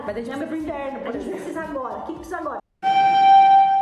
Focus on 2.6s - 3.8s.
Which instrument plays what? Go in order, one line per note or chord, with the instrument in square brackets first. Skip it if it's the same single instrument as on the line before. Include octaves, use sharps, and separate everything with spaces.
[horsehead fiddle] G5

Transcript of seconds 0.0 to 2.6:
Mas a gente precisa pro inverno, por A gente exemplo. precisa agora. O que que precisa agora?